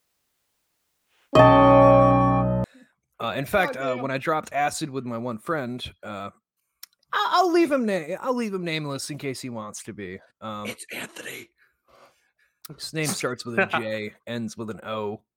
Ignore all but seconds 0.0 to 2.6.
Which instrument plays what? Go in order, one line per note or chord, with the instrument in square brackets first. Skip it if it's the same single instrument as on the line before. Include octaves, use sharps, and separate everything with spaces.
[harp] B1 [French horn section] C#4 [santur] D#5 A5 [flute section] G5 C#6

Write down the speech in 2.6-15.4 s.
Uh, in fact, uh, when I dropped acid with my one friend, uh, I- I'll leave him na- I'll leave him nameless in case he wants to be. Um, it's Anthony his name starts with a J, ends with an O.